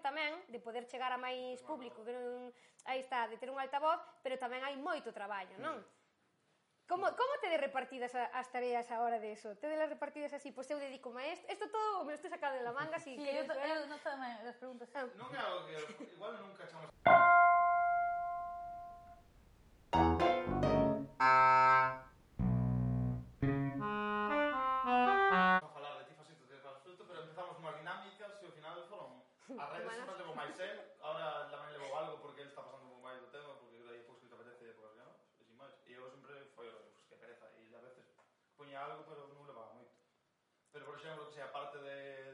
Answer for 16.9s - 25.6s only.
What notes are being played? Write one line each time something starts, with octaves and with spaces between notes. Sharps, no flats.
F5 C6 F6
E2 F#5 G#5 A#5
B3 F4 A4 C5 F5 G5
G1 F#4
C#3 A3 A#4 D#5
C3
B1
C#3
G#3
D4
C4
B3
G4
F#3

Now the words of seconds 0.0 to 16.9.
tamén de poder chegar a máis público, que non aí está, de ter un altavoz, pero tamén hai moito traballo, non? Mm. Como, como te de repartidas a, as tareas a hora de eso? Te de las repartidas así, pois pues eu dedico a isto, todo me lo estou sacando de la manga, así sí, que... eu, eu non tamén, as preguntas... Ah. Non é algo que, igual nunca echamos